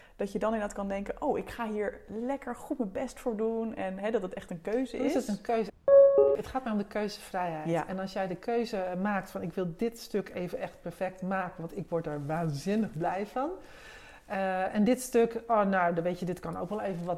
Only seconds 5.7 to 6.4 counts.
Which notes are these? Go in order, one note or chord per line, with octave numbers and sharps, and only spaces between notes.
C#5
G#4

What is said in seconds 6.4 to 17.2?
Het gaat maar om de keuzevrijheid. En als jij de keuze maakt van: ik wil dit stuk even echt perfect maken, want ik word er waanzinnig blij van. Uh, en dit stuk, oh nou, dan weet je, dit kan ook wel even wat